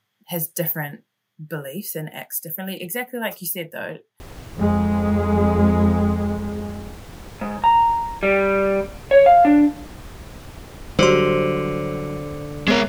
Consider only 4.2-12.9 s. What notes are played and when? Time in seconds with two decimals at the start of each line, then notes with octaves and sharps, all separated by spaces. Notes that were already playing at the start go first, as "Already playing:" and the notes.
4.57 F2 G#3
7.41 G#2
7.64 A#5
8.23 G3
9.11 C#5
9.26 F5
9.45 D4
10.99 D3 F#3 G3 C5 C6
12.68 G#3 B3 A#4 C#5